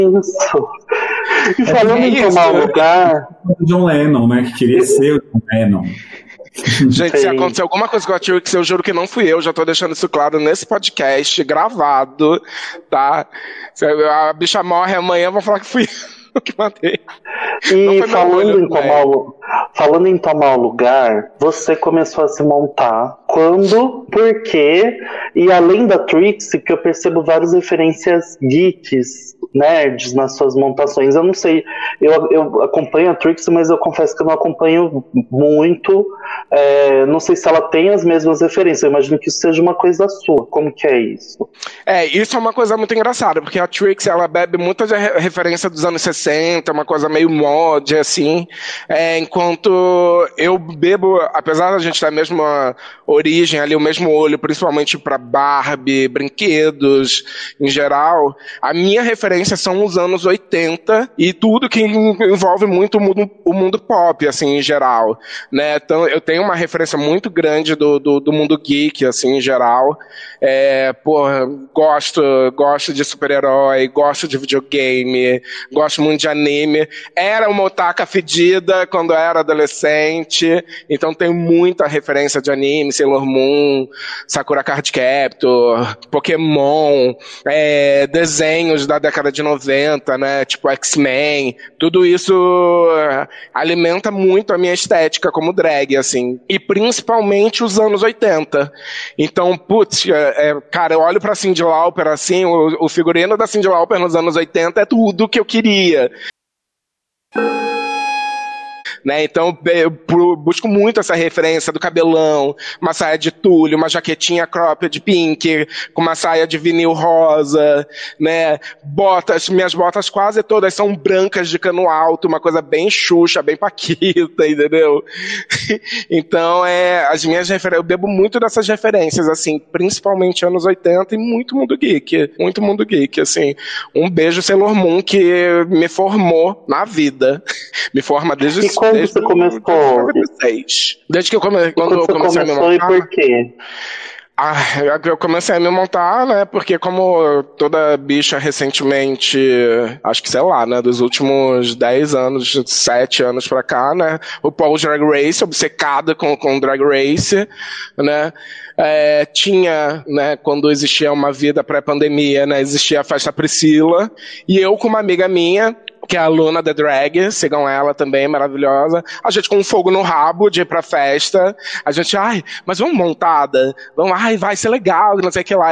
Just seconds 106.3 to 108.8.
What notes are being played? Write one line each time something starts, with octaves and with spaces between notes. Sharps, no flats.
C#4 A#4 G#5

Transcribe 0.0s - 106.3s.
Isso. E falando é em tomar lugar, O John Lennon, né? Que queria ser o John Lennon. Gente, se Sim. acontecer alguma coisa com a T-Rex, eu juro que não fui eu, já tô deixando isso claro nesse podcast, gravado, tá? Se a bicha morre amanhã, vão falar que fui eu que matei. E falando em, tomar o, falando em tomar o lugar, você começou a se montar. Quando? Por quê? E além da Trixie, que eu percebo várias referências geeks, nerds nas suas montações. Eu não sei, eu, eu acompanho a Trixie, mas eu confesso que eu não acompanho muito. É, não sei se ela tem as mesmas referências. Eu imagino que isso seja uma coisa sua. Como que é isso? É, isso é uma coisa muito engraçada, porque a Trix, ela bebe muita referência dos anos 60, uma coisa meio mod, assim, é, enquanto eu bebo, apesar da gente ter a mesma origem ali, o mesmo olho, principalmente pra Barbie, brinquedos, em geral, a minha referência são os anos 80 e tudo que en- envolve muito o mundo, o mundo pop, assim, em geral, né, então eu tenho uma referência muito grande do, do, do mundo geek, assim, em geral, é, porra, gosto, gosto de super-herói, gosto de videogame, gosto muito de anime. Era uma otaka fedida quando era adolescente, então tenho muita referência de anime, Sailor Moon, Sakura Card Captor, Pokémon, é, desenhos da década de 90, né, tipo X-Men, tudo isso eh, alimenta muito a minha estética como drag, assim, e principalmente os anos 80. Então, putz, é, é, cara, eu olho pra Cyndi Lauper, assim, o, o figurino da Cyndi Lauper nos anos 80 é tudo que eu queria,